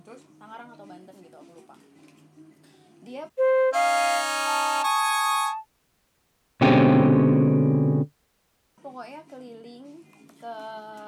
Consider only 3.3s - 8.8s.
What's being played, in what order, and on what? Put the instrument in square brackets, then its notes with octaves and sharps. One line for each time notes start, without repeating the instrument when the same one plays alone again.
[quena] C5
[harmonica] C#4 D#4 [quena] F5
[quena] A5
[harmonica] G#5 C#6 D#6
[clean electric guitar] B2 D3 G#3 C4 C#4 G4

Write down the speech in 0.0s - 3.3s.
terus Tangerang atau Banten gitu aku lupa dia